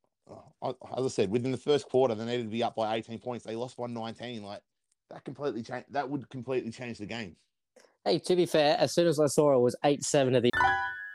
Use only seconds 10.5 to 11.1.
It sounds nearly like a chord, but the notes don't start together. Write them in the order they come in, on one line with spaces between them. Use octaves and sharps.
A6 F#6 B5 G5 G#6